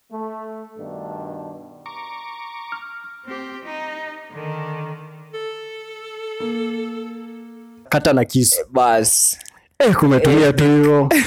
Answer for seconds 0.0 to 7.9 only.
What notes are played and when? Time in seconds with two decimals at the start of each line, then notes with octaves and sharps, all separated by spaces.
0.11 A3
0.77 G2 B2 D#3 D4
1.86 A#5 C#6 D6
2.72 F6
3.25 C4 G4
3.65 D#4
4.31 D3 D#3
5.34 A4
6.40 A#3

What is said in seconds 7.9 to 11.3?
kata na kisu Bas. Eh, kumetulia tu hivyo